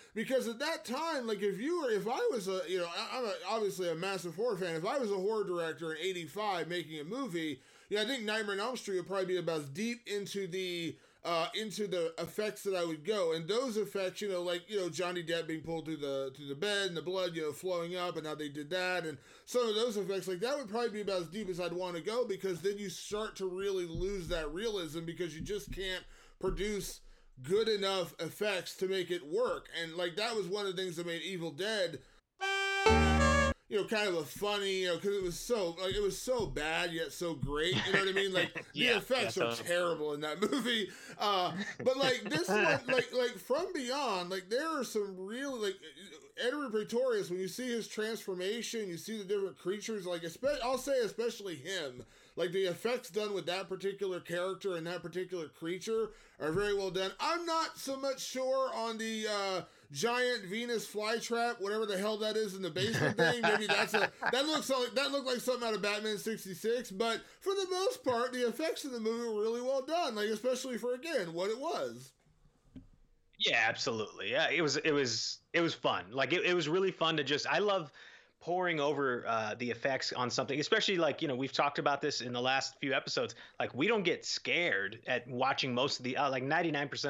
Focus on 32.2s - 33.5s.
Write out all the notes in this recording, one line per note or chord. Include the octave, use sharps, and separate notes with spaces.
G4 G5
D#2 A4
C#5 D5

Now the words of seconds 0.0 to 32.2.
Because at that time, like if you were, if I was a, you know, I'm a, obviously a massive horror fan. If I was a horror director in '85 making a movie movie, yeah, I think Nightmare on Elm Street would probably be about as deep into the uh, into the effects that I would go, and those effects, you know, like you know Johnny Depp being pulled through the through the bed and the blood, you know, flowing up, and how they did that, and some of those effects, like that would probably be about as deep as I'd want to go because then you start to really lose that realism because you just can't produce good enough effects to make it work. And like that was one of the things that made Evil Dead